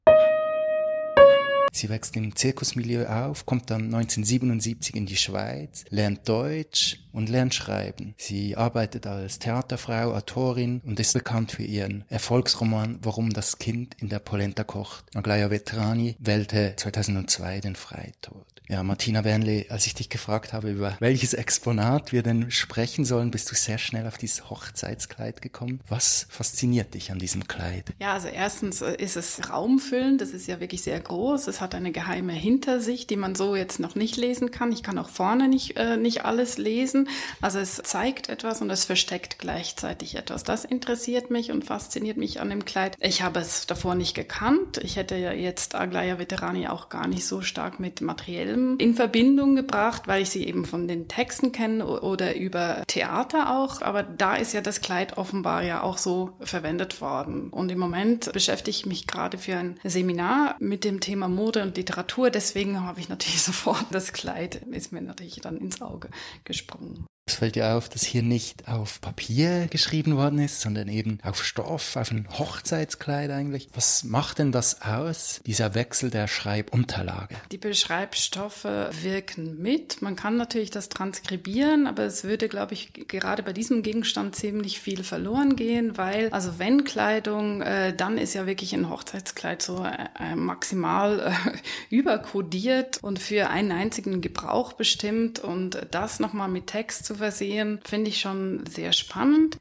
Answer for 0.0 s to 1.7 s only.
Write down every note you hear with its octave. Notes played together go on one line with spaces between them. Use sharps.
D#5
C#5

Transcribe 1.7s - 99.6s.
Sie wächst im Zirkusmilieu auf, kommt dann 1977 in die Schweiz, lernt Deutsch und lernt Schreiben. Sie arbeitet als Theaterfrau, Autorin und ist bekannt für ihren Erfolgsroman Warum warum das Kind in der Polenta kocht. Aglaya Vetrani wählte 2002 den Freitod. Ja, Martina Wernle, als ich dich gefragt habe, über welches Exponat wir denn sprechen sollen, bist du sehr schnell auf dieses Hochzeitskleid gekommen. Was fasziniert dich an diesem Kleid? Ja, also erstens äh, ist es raumfüllend. Das ist ja wirklich sehr groß. Es hat eine geheime Hintersicht, die man so jetzt noch nicht lesen kann. Ich kann auch vorne nicht, äh, nicht alles lesen. Also es zeigt etwas und es versteckt gleichzeitig etwas. Das interessiert mich und fasziniert mich an dem Kleid. Ich habe es davor nicht gekannt. Ich hätte ja jetzt Aglaya Veterani auch gar nicht so stark mit Materiellem in Verbindung gebracht, weil ich sie eben von den Texten kenne oder über Theater auch. Aber da ist ja das Kleid offenbar ja auch so verwendet worden. Und im Moment beschäftige ich mich gerade für ein Seminar mit dem Thema Mode und Literatur. Deswegen habe ich natürlich sofort das Kleid, ist mir natürlich dann ins Auge gesprungen. Es fällt dir auf, dass hier nicht auf Papier geschrieben worden ist, sondern eben auf Stoff, auf ein Hochzeitskleid eigentlich. Was macht denn das aus, dieser Wechsel der Schreibunterlage? Die Beschreibstoffe wirken mit. Man kann natürlich das transkribieren, aber es würde, glaube ich, gerade bei diesem Gegenstand ziemlich viel verloren gehen, weil, also wenn Kleidung, äh, dann ist ja wirklich ein Hochzeitskleid so äh, maximal äh, überkodiert und für einen einzigen Gebrauch bestimmt und das nochmal mit Text zu zu versehen, finde ich schon sehr spannend.